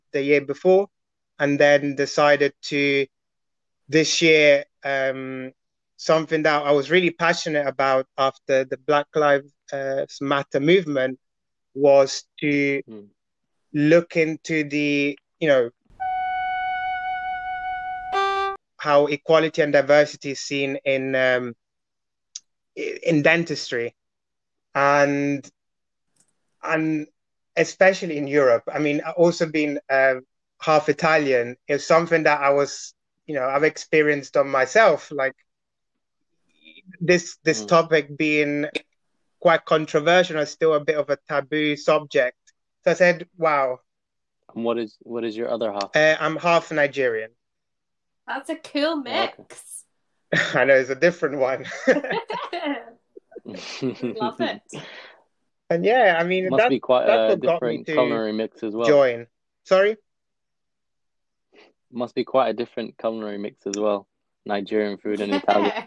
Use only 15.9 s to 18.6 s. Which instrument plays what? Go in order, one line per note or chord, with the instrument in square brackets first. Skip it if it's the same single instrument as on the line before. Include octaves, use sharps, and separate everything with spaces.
[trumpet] F#5
[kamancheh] G4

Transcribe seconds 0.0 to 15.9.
the year before, and then decided to this year um, something that I was really passionate about after the Black Lives Matter movement was to mm. look into the you know